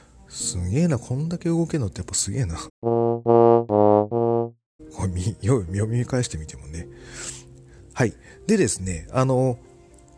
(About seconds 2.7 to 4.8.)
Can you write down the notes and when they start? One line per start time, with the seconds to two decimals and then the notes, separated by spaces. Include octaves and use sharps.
2.83 A#2
3.26 A#2
3.69 G#2
4.12 A#2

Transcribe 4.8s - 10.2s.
これ見、読み返してみてもね。はい。でですね、あの、